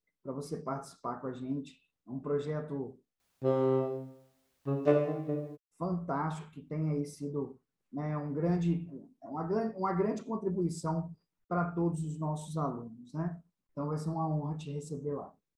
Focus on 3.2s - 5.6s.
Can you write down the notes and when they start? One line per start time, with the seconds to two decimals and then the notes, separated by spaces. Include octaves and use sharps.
3.43 C3
4.67 C#3
4.86 D3
5.07 D#3
5.28 D3